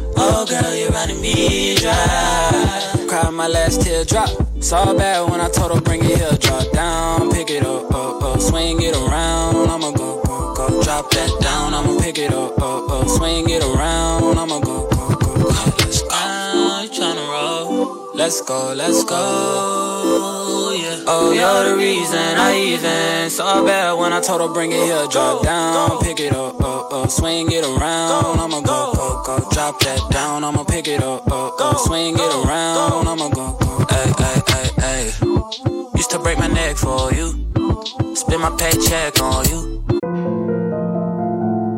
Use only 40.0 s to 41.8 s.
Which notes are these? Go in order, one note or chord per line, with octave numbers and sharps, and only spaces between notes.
F3 B4
A2 C5
F3 A#4
F3 D#5
F3 E5
A2 F5
F5
A2 F#5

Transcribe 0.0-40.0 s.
Oh girl, you're running me dry. Cried my last teardrop. Saw bad when I told her bring it here. Drop down, pick it up, up, up, swing it around. I'ma go. Drop that down, I'ma pick it up, up, up, swing it around. I'ma go, go, go. Let's go. You tryna roll? Let's go, let's go. Yeah. Oh, you're the reason I even saw bad when I told her bring it here. Drop down, pick it up, up, up, swing it around. I'ma go, go, go. Drop that down, I'ma pick it up, up, up, swing it around. I'ma go, go. Ay, ay, ay, ay. Used to break my neck for you. Spend my paycheck on you.